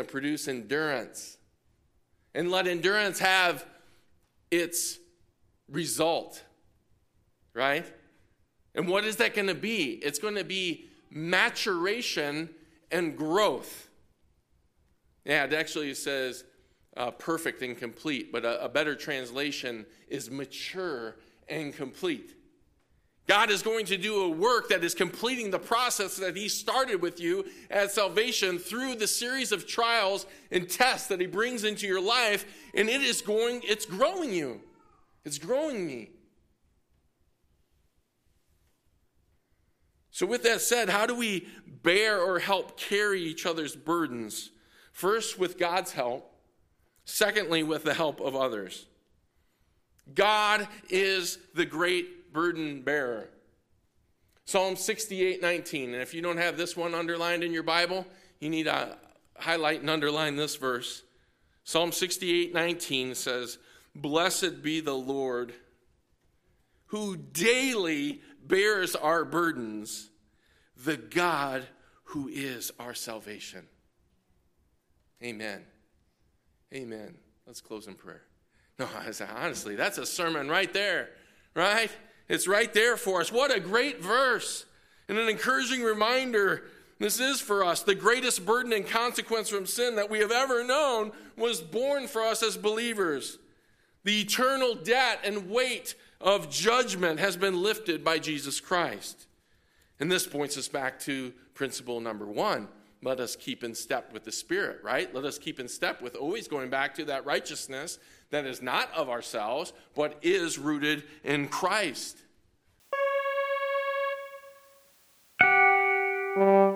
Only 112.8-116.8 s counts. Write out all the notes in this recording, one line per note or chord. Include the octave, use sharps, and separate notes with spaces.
C#5
G4 F#5
G3